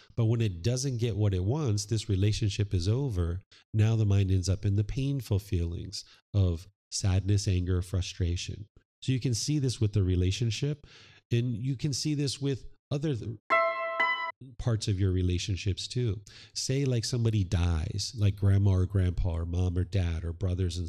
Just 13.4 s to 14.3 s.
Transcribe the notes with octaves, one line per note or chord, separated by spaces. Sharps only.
E5 C6
B5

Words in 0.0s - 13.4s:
But when it doesn't get what it wants, this relationship is over. Now the mind ends up in the painful feelings of sadness, anger, frustration. So, you can see this with the relationship, and you can see this with other